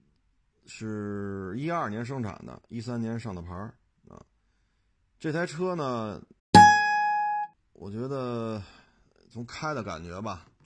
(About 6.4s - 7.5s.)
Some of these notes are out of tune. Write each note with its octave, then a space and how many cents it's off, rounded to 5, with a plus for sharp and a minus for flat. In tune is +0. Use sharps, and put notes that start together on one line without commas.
G#5 +10